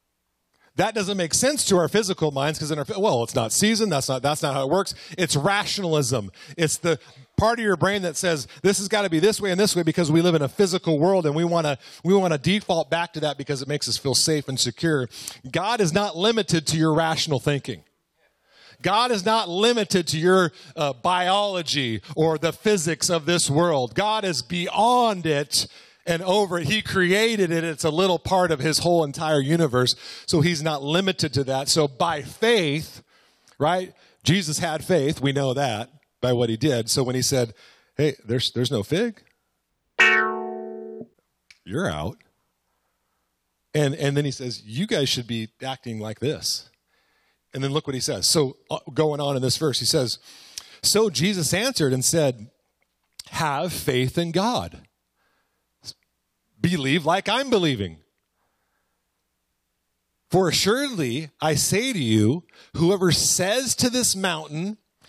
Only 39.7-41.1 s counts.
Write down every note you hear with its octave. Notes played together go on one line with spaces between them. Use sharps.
A3 F#4 A#4